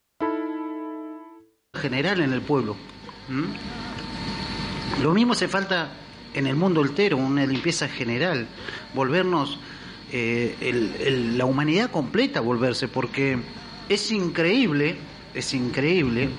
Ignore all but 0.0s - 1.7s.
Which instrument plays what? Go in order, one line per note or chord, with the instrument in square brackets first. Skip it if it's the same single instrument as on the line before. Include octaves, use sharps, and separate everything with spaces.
[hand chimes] D#4 [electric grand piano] E4 A4 B5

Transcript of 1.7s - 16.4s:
general en el pueblo. Lo mismo hace falta en el mundo entero, una limpieza general, volvernos, eh, el- el- la humanidad completa volverse, porque es increíble, es increíble